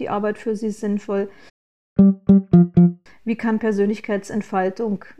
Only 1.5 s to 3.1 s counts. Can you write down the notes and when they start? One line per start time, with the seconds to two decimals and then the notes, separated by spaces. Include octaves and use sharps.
1.99 G3
2.29 G3
2.53 F3
2.77 F3